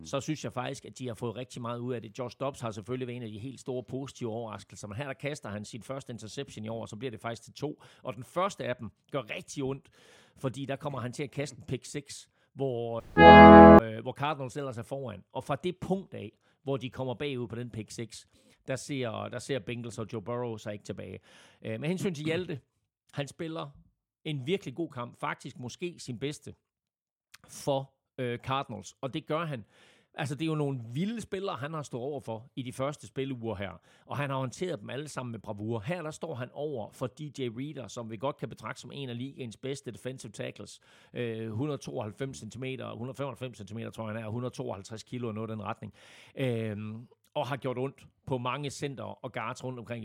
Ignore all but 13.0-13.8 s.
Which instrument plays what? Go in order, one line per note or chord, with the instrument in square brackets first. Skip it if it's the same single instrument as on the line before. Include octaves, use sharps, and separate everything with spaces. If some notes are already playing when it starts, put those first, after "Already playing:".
[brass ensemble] E2 E3 G#3 G#4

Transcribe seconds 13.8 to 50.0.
øh, hvor Cardinals ellers er foran. Og fra det punkt af, hvor de kommer bagud på den pick 6, der ser, der ser Bengals og Joe Burrow sig ikke tilbage. Øh, med hensyn til Hjalte, han spiller en virkelig god kamp, faktisk måske sin bedste for øh, Cardinals, og det gør han. Altså, det er jo nogle vilde spillere, han har stået over for i de første spilleuger her, og han har håndteret dem alle sammen med bravur. Her der står han over for DJ Reader, som vi godt kan betragte som en af ligaens bedste defensive tackles. Øh, 192 cm, 195 cm tror jeg han er, 152 kilo og noget i den retning. Øh, og har gjort ondt på mange center og guards rundt omkring